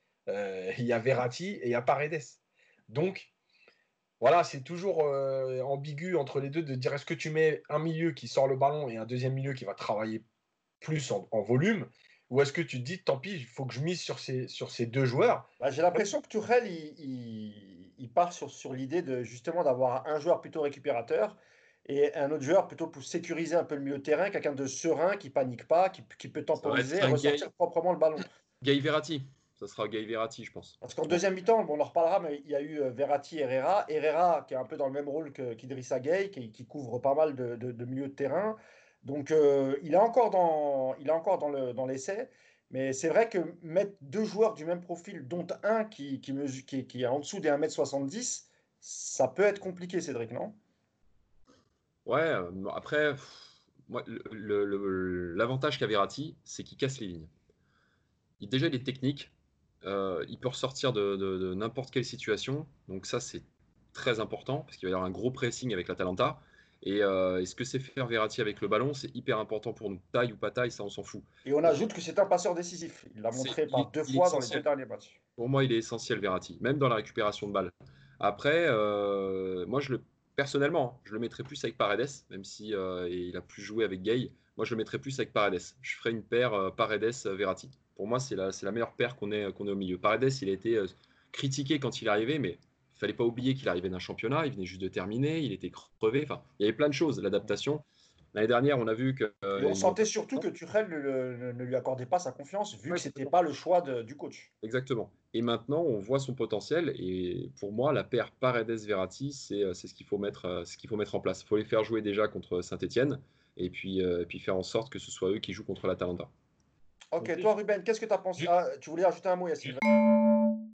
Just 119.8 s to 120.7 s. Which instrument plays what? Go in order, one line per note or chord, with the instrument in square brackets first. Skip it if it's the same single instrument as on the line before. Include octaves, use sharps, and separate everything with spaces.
[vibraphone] A3 D5